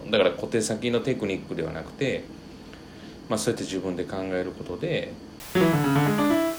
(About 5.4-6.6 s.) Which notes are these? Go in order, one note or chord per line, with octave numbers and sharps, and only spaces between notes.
F#3
E3
D3
C#3
D3
G#3
D4
E4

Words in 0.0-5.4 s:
だから小手先のテクニックではなくて、まあ、そうやって自分で考えることで